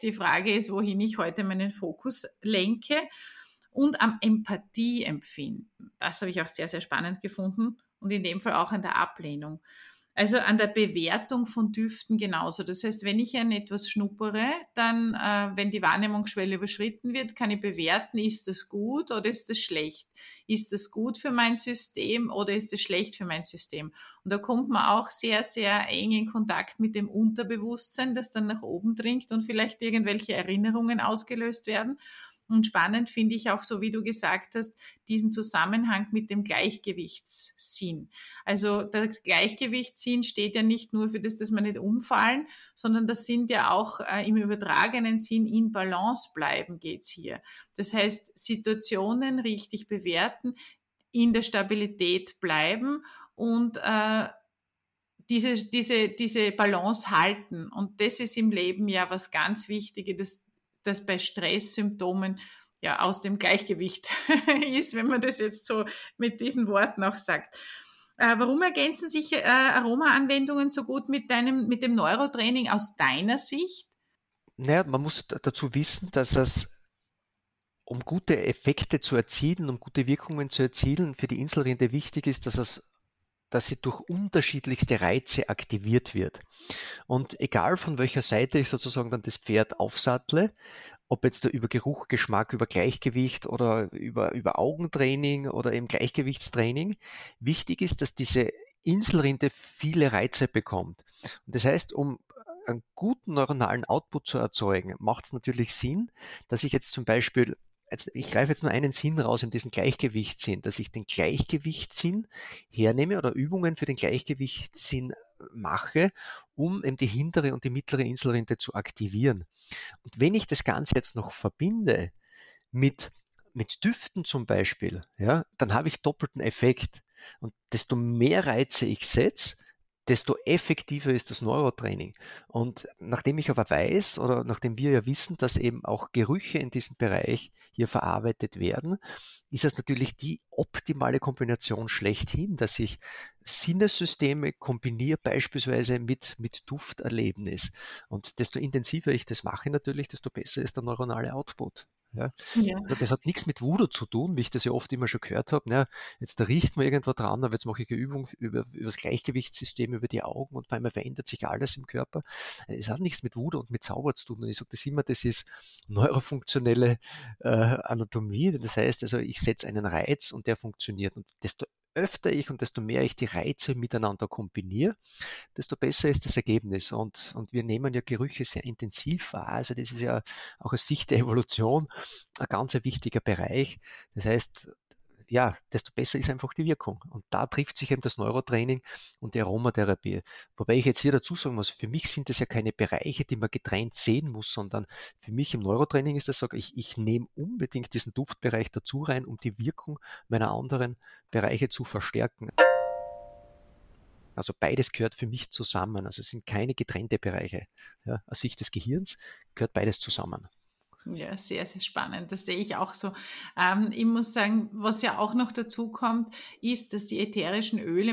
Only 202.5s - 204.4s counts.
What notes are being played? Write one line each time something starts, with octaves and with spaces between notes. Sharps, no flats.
C5 D5 F5 A#5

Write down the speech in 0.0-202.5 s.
Die Frage ist, wohin ich heute meinen Fokus lenke. Und am Empathieempfinden. Das habe ich auch sehr, sehr spannend gefunden. Und in dem Fall auch an der Ablehnung. Also an der Bewertung von Düften genauso. Das heißt, wenn ich an etwas schnuppere, dann, äh, wenn die Wahrnehmungsschwelle überschritten wird, kann ich bewerten, ist das gut oder ist das schlecht? Ist das gut für mein System oder ist das schlecht für mein System? Und da kommt man auch sehr, sehr eng in Kontakt mit dem Unterbewusstsein, das dann nach oben dringt und vielleicht irgendwelche Erinnerungen ausgelöst werden. Und spannend finde ich auch, so wie du gesagt hast, diesen Zusammenhang mit dem Gleichgewichtssinn. Also der Gleichgewichtssinn steht ja nicht nur für das, dass wir nicht umfallen, sondern das sind ja auch äh, im übertragenen Sinn in Balance bleiben geht's hier. Das heißt, Situationen richtig bewerten, in der Stabilität bleiben und äh, diese, diese, diese Balance halten. Und das ist im Leben ja was ganz Wichtiges, das, bei Stresssymptomen ja aus dem Gleichgewicht ist, wenn man das jetzt so mit diesen Worten auch sagt. Äh, warum ergänzen sich äh, Aroma-Anwendungen so gut mit deinem, mit dem Neurotraining aus deiner Sicht? Naja, man muss dazu wissen, dass es um gute Effekte zu erzielen, um gute Wirkungen zu erzielen, für die Inselrinde wichtig ist, dass es dass sie durch unterschiedlichste Reize aktiviert wird. Und egal von welcher Seite ich sozusagen dann das Pferd aufsattle, ob jetzt da über Geruch, Geschmack, über Gleichgewicht oder über, über Augentraining oder eben Gleichgewichtstraining, wichtig ist, dass diese Inselrinde viele Reize bekommt. Und das heißt, um einen guten neuronalen Output zu erzeugen, macht es natürlich Sinn, dass ich jetzt zum Beispiel also ich greife jetzt nur einen Sinn raus in diesen Gleichgewichtssinn, dass ich den Gleichgewichtssinn hernehme oder Übungen für den Gleichgewichtssinn mache, um eben die hintere und die mittlere Inselrinde zu aktivieren. Und wenn ich das Ganze jetzt noch verbinde mit mit Düften zum Beispiel, ja, dann habe ich doppelten Effekt. Und desto mehr Reize ich setze, desto effektiver ist das Neurotraining. Und nachdem ich aber weiß oder nachdem wir ja wissen, dass eben auch Gerüche in diesem Bereich hier verarbeitet werden, ist es natürlich die optimale Kombination schlechthin, dass ich Sinnessysteme kombiniere beispielsweise mit, mit Dufterlebnis. Und desto intensiver ich das mache natürlich, desto besser ist der neuronale Output. Ja. ja. Also das hat nichts mit Voodoo zu tun, wie ich das ja oft immer schon gehört habe. Ja, jetzt da riecht man irgendwo dran, aber jetzt mache ich eine Übung über, über das Gleichgewichtssystem, über die Augen und vor allem verändert sich alles im Körper. Es hat nichts mit Voodoo und mit Zauber zu tun. Und ich sage das immer, das ist neurofunktionelle äh, Anatomie. Das heißt also, ich setze einen Reiz und der funktioniert. Und desto öfter ich und desto mehr ich die Reize miteinander kombiniere, desto besser ist das Ergebnis. Und, und wir nehmen ja Gerüche sehr intensiv wahr. Also das ist ja auch aus Sicht der Evolution ein ganz wichtiger Bereich. Das heißt, ja, desto besser ist einfach die Wirkung. Und da trifft sich eben das Neurotraining und die Aromatherapie. Wobei ich jetzt hier dazu sagen muss, für mich sind das ja keine Bereiche, die man getrennt sehen muss, sondern für mich im Neurotraining ist das so, ich, ich nehme unbedingt diesen Duftbereich dazu rein, um die Wirkung meiner anderen Bereiche zu verstärken.